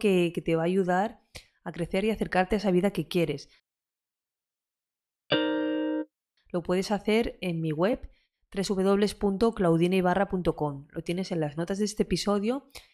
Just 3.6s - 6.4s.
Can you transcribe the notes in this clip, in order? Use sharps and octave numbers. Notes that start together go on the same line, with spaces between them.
D#4 A#4 C5 D5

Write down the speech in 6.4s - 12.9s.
Lo puedes hacer en mi web www.claudineibarra.com. Lo tienes en las notas de este episodio